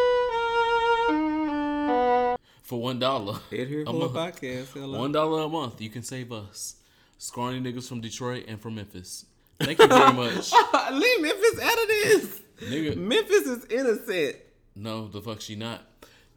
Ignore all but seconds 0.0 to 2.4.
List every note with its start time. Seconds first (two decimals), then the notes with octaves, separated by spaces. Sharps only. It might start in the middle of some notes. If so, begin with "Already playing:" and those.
Already playing: B4
0.31 A#4
1.08 D#4
1.48 D4
1.88 B3